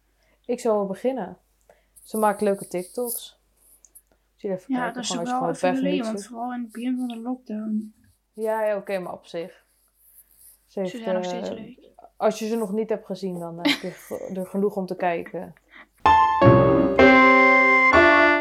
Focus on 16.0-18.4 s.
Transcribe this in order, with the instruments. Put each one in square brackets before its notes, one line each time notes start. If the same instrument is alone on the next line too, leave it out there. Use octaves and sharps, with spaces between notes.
[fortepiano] A5 [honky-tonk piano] C6
[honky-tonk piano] C2 F#2 F3 [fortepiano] C#5
[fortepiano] C4 [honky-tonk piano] G4 C#5 [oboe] C6
[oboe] D4 [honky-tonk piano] F4 E5 C#6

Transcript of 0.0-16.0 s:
Ik zal wel beginnen. Ze maakt leuke TikToks. Zie je even Ja, kijken, dat is gewoon wel gewoon even want vooral in het begin van de lockdown. Ja, ja oké, maar op zich. Ze heeft, Ze zijn nog eh, steeds leuk. Als je ze nog niet hebt gezien, dan heb je er genoeg om te kijken.